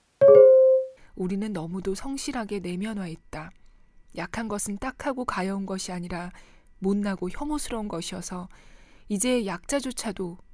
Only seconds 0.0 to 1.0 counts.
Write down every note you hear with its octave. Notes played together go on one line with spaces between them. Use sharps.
C#5
G#4
C5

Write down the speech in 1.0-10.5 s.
우리는 너무도 성실하게 내면화했다. 약한 것은 딱하고 가여운 것이 아니라 못나고 혐오스러운 것이어서 이제 약자조차도